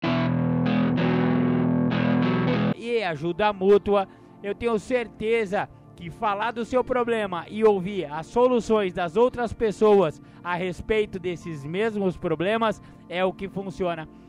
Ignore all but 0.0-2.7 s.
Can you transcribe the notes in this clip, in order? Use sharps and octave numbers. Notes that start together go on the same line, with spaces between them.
E2 B2 E4
G#3
E2 B2 F#3
E2 B2 G#3
F#3
B3
G#3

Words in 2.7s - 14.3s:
e ajuda mútua, eu tenho certeza que falar do seu problema e ouvir as soluções das outras pessoas a respeito desses mesmos problemas é o que funciona.